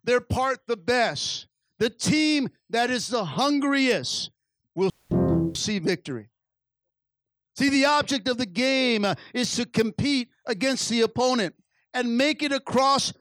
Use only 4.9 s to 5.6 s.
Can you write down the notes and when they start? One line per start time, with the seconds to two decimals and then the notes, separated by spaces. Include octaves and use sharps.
5.11 F2 C3 F3 G3 C4 F4
5.28 E3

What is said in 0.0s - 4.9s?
their part the best, the team that is the hungriest will